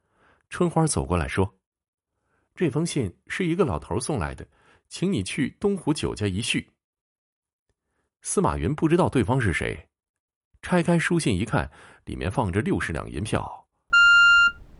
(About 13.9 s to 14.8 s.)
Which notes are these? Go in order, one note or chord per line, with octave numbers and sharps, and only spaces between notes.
F6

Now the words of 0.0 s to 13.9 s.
春花走过来说：“这封信是一个老头送来的，请你去东湖酒家一叙。”司马云不知道对方是谁。拆开书信一看，里面放着六十两银票。